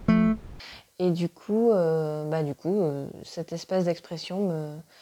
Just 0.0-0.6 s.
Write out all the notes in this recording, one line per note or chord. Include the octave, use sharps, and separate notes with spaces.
F3 A3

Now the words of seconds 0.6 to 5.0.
Et du coup, bah du coup, cette espèce d'expression me,